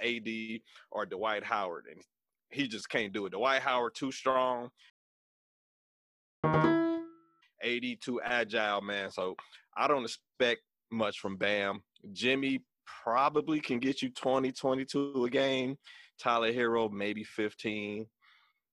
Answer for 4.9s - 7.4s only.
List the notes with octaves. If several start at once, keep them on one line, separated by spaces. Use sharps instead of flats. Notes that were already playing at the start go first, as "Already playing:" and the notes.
D#3
D#3
E4